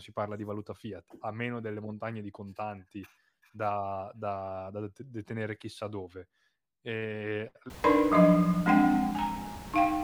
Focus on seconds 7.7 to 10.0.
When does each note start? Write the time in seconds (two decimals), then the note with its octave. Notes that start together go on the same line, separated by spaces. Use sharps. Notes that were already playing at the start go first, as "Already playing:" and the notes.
7.84 D4 D#4 A#4 B4 D5 B5
8.12 F3 F#3 D4 D#5
8.66 G#3 C4 D4 F#5 G5
9.15 G#5 A#5
9.74 D#4 F5 G5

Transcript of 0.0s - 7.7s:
si parla di valuta fiat, a meno delle montagne di contanti da, da, da detenere chissà dove. Eh,